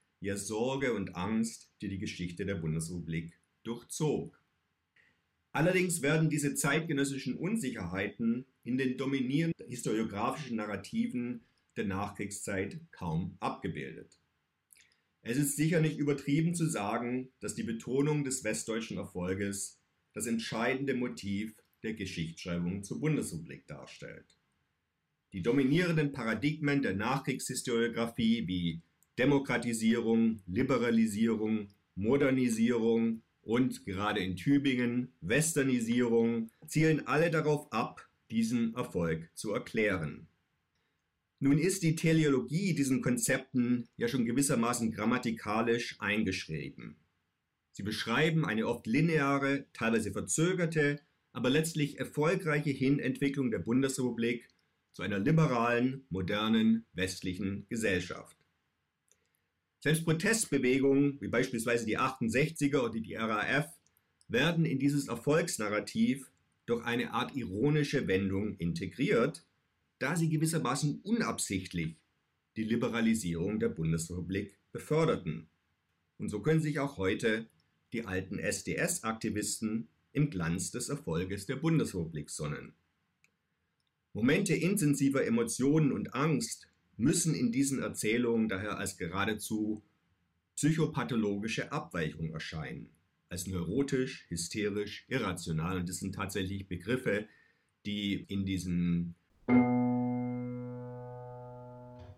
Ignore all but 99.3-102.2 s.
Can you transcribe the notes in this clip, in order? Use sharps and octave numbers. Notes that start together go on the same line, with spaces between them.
B2 B3 C7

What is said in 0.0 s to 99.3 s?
ja Sorge und Angst, die die Geschichte der Bundesrepublik durchzog. Allerdings werden diese zeitgenössischen Unsicherheiten in den dominierenden historiografischen Narrativen der Nachkriegszeit kaum abgebildet. Es ist sicher nicht übertrieben zu sagen, dass die Betonung des westdeutschen Erfolges das entscheidende Motiv der Geschichtsschreibung zur Bundesrepublik darstellt. Die dominierenden Paradigmen der Nachkriegshistoriographie wie Demokratisierung, Liberalisierung, Modernisierung und gerade in Tübingen Westernisierung zielen alle darauf ab, diesen Erfolg zu erklären. Nun ist die Teleologie diesen Konzepten ja schon gewissermaßen grammatikalisch eingeschrieben. Sie beschreiben eine oft lineare, teilweise verzögerte, aber letztlich erfolgreiche Hinentwicklung der Bundesrepublik zu einer liberalen, modernen, westlichen Gesellschaft. Selbst Protestbewegungen wie beispielsweise die 68er oder die RAF werden in dieses Erfolgsnarrativ durch eine Art ironische Wendung integriert, da sie gewissermaßen unabsichtlich die Liberalisierung der Bundesrepublik beförderten. Und so können sich auch heute die alten SDS-Aktivisten im Glanz des Erfolges der Bundesrepublik sonnen. Momente intensiver Emotionen und Angst müssen in diesen Erzählungen daher als geradezu psychopathologische Abweichung erscheinen, als neurotisch, hysterisch, irrational. Und das sind tatsächlich Begriffe, die in diesen